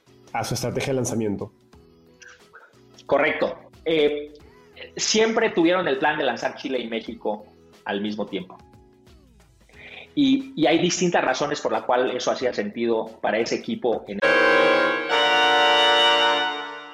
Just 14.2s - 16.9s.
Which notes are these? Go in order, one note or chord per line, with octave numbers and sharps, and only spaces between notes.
E2 A#2 D#3 C5 C#5
D3 A3 F4 A#4 D5 F#5